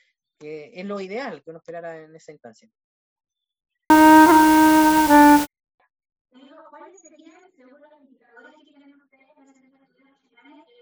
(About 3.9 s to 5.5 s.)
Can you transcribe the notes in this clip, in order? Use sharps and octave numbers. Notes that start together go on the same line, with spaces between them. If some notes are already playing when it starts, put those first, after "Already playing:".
Already playing: D#4
F4
D#4
D4